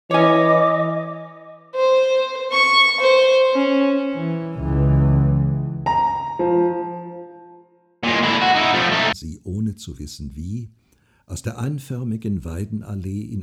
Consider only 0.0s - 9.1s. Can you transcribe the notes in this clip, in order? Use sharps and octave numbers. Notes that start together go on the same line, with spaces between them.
E3 C#5 D#5 G#5 D6
C5
C#6
C5
C#4
E3
C#2 E3
A#5
F3
A#2 G#3
D3 E4
F#4
D#4 E4
F3 A3
A3 D#4